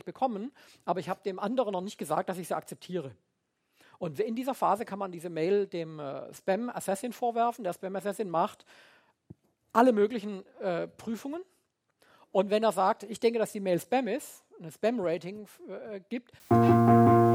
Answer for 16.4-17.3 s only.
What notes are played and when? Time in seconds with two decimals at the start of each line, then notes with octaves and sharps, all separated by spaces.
16.51 A#2
16.69 A#2
16.87 A#2
17.07 A#2